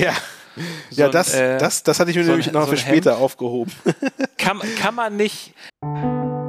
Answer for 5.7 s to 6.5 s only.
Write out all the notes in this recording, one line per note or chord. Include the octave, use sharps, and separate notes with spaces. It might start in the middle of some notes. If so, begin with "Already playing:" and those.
D3
B3
B3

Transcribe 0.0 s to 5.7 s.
Ja, so ja das, ein, äh, das, das hatte ich mir so nämlich noch so für später Hemd. aufgehoben. Kann, kann man nicht,